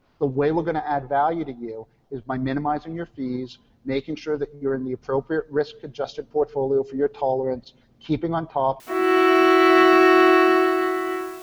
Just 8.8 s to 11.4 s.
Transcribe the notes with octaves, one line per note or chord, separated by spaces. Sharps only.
E4 F#4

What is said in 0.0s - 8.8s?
The way we're going to add value to you is by minimizing your fees, making sure that you're in the appropriate risk adjusted portfolio for your tolerance, keeping on top